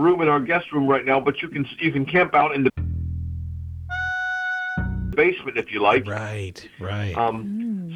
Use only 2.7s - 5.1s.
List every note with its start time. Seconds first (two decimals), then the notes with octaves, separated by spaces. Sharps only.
2.77 E1
3.91 F#5
4.77 F#1 B1 F#3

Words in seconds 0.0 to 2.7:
room in our guest room right now, but you can you can camp out in the